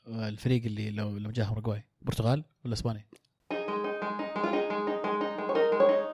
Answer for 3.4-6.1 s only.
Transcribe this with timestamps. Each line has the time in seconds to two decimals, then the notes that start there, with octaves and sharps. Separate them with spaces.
3.51 D#4 G#4
3.68 G#3
3.84 D#4
4.02 G#3
4.19 D#4
4.36 G#3
4.44 F4
4.53 D#4 G#4
4.70 G#3
4.87 D#4
5.04 G#3
5.21 D#4
5.38 G#3
5.49 C#5
5.55 D#4 A#4
5.72 G#3
5.80 C#5
5.89 D#4